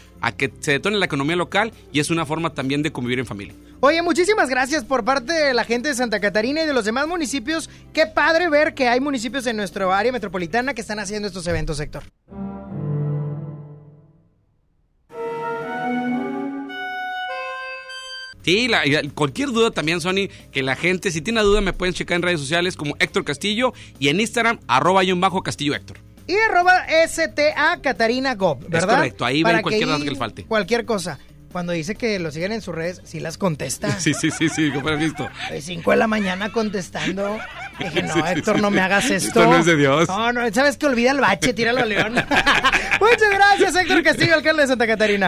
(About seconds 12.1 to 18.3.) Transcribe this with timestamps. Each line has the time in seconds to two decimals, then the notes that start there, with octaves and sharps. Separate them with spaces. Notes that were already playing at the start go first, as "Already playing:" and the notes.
12.28 C#2 G3 A#3
12.67 G#2 D3 E3 F3
15.13 A#4 E5
15.65 B3 F#5
16.13 C#4 G4
16.69 F#5
17.29 C5
17.89 G6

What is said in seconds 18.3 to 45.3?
Sí, la- cualquier duda también, Sony, que la gente, si tiene duda, me pueden checar en redes sociales como Héctor Castillo y en Instagram, arroba y un bajo Castillo Héctor. Y arroba STA Catarina Gob, ¿verdad? correcto, ahí ven cualquier ahí- dato que le falte. Cualquier cosa. Cuando dice que lo siguen en sus redes, sí las contesta. Sí, sí, sí, sí, como has visto. De 5 de la mañana contestando. Dije, no, Sí, Héctor, sí. no me hagas esto. Esto no es de Dios. No, no, sabes que olvida el bache, tíralo a León. Muchas gracias, Héctor Castillo, alcalde de Santa Catarina.